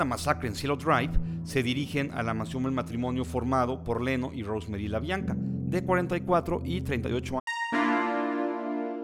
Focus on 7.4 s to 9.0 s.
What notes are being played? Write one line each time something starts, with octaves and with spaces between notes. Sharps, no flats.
A#5
A#3 D4 E4 F4